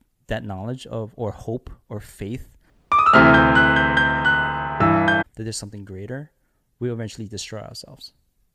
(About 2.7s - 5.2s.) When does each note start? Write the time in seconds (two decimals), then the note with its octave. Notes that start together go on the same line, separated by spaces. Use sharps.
2.92 D6
2.99 D#6
3.06 E6
3.13 D2 C3 E3 F6
3.34 G6
3.55 F#6
3.76 G6
3.97 G6
4.25 F#6
4.80 G2 E3 E6
5.08 G6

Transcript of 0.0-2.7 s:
that knowledge of or hope or faith